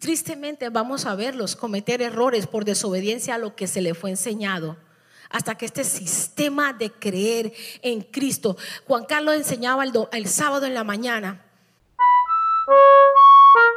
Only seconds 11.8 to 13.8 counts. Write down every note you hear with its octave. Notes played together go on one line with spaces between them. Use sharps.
B5
E6
C#5
C#6
A#4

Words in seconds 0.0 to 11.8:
tristemente vamos a verlos cometer errores por desobediencia a lo que se le fue enseñado. Hasta que este sistema de creer en Cristo, Juan Carlos enseñaba el, el sábado en la mañana,